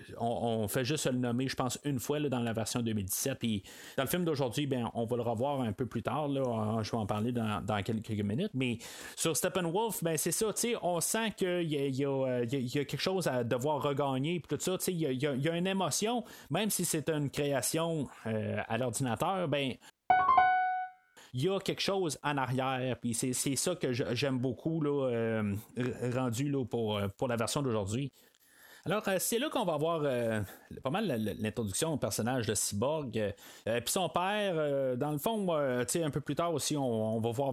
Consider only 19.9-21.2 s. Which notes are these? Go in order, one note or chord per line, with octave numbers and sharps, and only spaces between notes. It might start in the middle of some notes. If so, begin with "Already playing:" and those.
F#5
C#6
C6
F#5